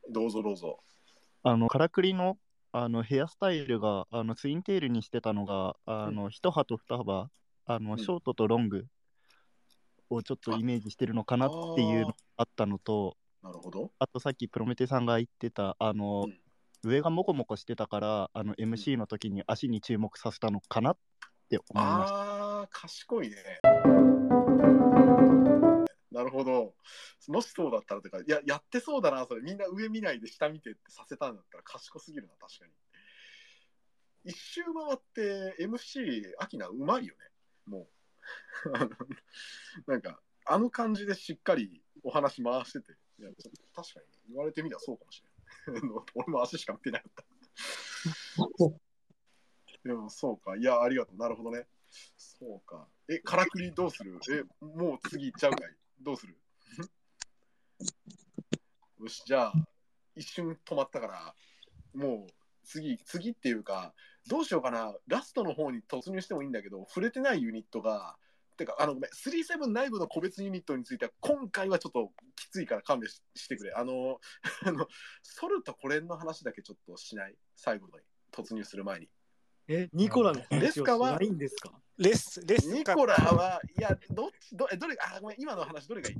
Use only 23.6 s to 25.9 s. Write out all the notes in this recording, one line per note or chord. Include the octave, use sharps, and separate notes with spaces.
E5
C4
D4
C4
B3
C4
D4
C4
B3
B3
C4
B3
C4
C4
D4
E4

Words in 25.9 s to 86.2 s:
なるほど。もしそうだったらとか、いや、やってそうだな、それ。みんな上見ないで下見てってさせたんだったら賢すぎるな、確かに。一周回って MC、アキナうまいよね。もう。なんか、あの感じでしっかりお話回してて。いや確かに、言われてみればそうかもしれない。俺も足しか見てなかった。でもそうか。いや、ありがとう。なるほどね。そうか。え、からくりどうする？え、もう次行っちゃうかいどうする？よし、じゃあ、一瞬止まったから、もう次、次っていうか、どうしようかな。ラストの方に突入してもいいんだけど、触れてないユニットが、てか、あの、ごめん、37内部の個別ユニットについては、今回はちょっときついから勘弁ししてくれ。あの、あの、ソルとコレンの話だけちょっとしない？最後に突入する前に。え、ニコラの話をレスカはしないんですか？レス、レスニコラは、いや、どっち、どえどれ、あ、ごめん、今の話どれがいい？